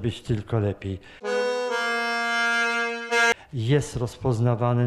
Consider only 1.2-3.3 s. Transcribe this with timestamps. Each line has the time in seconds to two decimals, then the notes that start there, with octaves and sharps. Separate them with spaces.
1.23 G#3 B3
1.70 A#3
3.11 A#3